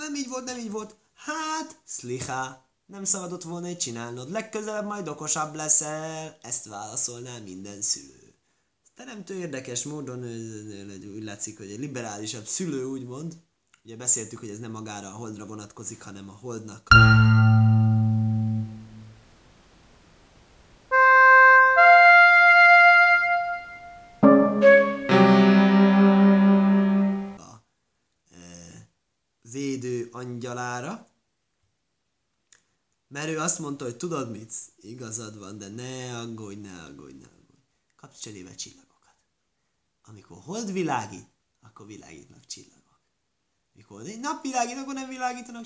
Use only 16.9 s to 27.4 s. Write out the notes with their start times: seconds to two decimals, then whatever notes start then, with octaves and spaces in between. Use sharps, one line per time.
16.91 A2 F6
20.92 C5
21.78 F5
24.23 G#3 C#4 D5
24.62 C#5
25.09 C3 F#3 G3 G4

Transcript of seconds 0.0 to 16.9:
nem így volt, nem így volt. Hát, szliha, nem szabadott volna egy csinálnod. Legközelebb majd okosabb leszel. Ezt válaszolná minden szülő. Teremtő érdekes módon úgy látszik, hogy egy liberálisabb szülő úgymond. Ugye beszéltük, hogy ez nem magára a holdra vonatkozik, hanem a holdnak